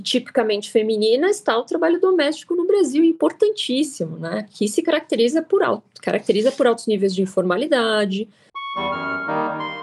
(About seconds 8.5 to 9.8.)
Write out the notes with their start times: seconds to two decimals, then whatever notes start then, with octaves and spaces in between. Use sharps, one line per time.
8.55 C#6
8.76 E2 G3 C#6
8.92 F#2 F6
9.27 D#3 G3 A#3 D#4
9.60 C6